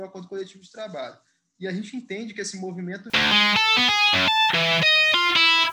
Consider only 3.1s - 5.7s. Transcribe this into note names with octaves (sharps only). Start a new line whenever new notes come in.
D2
G#3
A4
B3
G#4
F#2
A5
E3
D#5
F4
E4